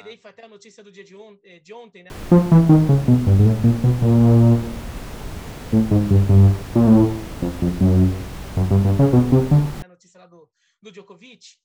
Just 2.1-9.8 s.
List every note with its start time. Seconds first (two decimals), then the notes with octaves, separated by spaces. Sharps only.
2.32 F3
2.52 E3
2.69 D#3
2.89 C#3
3.08 B2
3.27 G2
3.39 G#2
3.45 A2
3.64 A#2
3.84 B2
4.02 A#2
5.73 A2
5.91 G#2
6.11 G2
6.29 G2
6.76 A#2
6.87 A2
7.42 F2
7.62 F2
7.81 F#2
8.57 F#2
8.71 G2
8.85 G2
8.99 C#3
9.13 B2
9.32 C3
9.51 D3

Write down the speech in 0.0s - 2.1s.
que daí foi até a notícia do dia de, on, eh, de ontem, né?